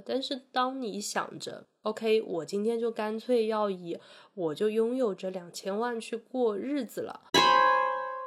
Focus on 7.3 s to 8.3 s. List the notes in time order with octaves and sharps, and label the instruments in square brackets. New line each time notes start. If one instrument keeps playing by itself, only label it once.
[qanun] C5 C#5 G#5 B5